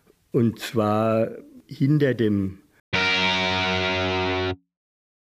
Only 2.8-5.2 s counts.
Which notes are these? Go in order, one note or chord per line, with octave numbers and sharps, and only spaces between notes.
F#2 A#4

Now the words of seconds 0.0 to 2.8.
und zwar hinter dem